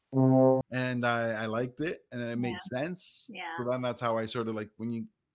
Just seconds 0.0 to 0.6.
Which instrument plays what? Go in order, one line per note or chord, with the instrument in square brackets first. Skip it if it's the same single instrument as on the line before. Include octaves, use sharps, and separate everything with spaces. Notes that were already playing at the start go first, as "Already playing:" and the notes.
[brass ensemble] C3